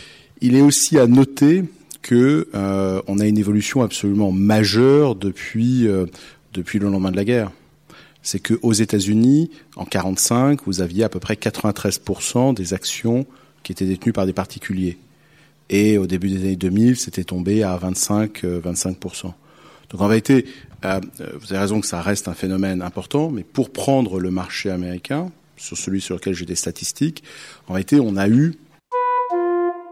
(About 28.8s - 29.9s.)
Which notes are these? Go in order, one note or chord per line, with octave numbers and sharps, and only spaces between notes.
B4
F4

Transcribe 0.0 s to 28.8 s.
Il est aussi à noter que euh, on a une évolution absolument majeure depuis euh, depuis le lendemain de la guerre. C'est que aux États-Unis, en 45, vous aviez à peu près 93% des actions qui étaient détenues par des particuliers. Et au début des années 2000, c'était tombé à 25 25%. Donc en réalité, euh, vous avez raison que ça reste un phénomène important, mais pour prendre le marché américain, sur celui sur lequel j'ai des statistiques, en réalité, on a eu